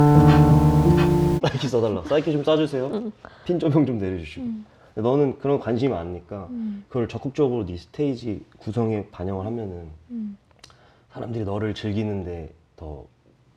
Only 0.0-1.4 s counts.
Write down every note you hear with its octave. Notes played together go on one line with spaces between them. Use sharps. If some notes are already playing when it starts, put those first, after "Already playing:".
Already playing: D3
D#2
D3
F3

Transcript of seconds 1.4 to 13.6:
사이키 써달라. 사이키 좀 써주세요. 핀 조명 좀 내려주시고. 근데 너는 그런 관심이 많으니까 그걸 적극적으로 네 스테이지 구성에 반영을 하면은 사람들이 너를 즐기는데 더